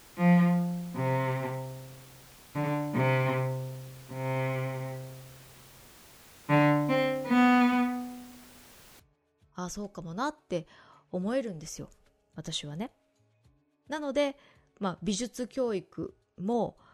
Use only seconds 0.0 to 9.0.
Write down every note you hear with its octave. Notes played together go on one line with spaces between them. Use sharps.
F3
C3
D3
C3
C3
D3
C4
B3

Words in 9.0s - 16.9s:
ああ、そうかもなって思えるんですよ。私はね。なので、まあ、美術教育も